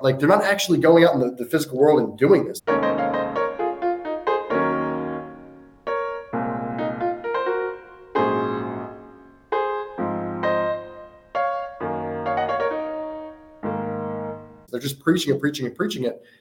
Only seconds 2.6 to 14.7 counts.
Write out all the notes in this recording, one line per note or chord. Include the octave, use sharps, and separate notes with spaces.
F1 D#2 D#3 G#3 C#4 A#4 C#5
C5 D#5
C#5 F5
C5 D#5
A#4 C#5
F4 G#4
F4
D#4
G#4 C5
D#2 D#3 F#3 C#4 A#4 C#5
A#4 C#5
C2 A#2 G#3 C4
D#4
F4
A#4
C5
F#4 A#4
A#1 G#2 F#3 C#4 G#4 C5
G#4 C5
G#2 F3 C4
C5 D#5
C#5 F5
F#2 D#3 A#3
C#5 F5
D#5 F#5
C#5 F5
A#4 C#5
D#4
G#2 D#3 A#3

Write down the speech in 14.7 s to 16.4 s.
They're just preaching and preaching and preaching it.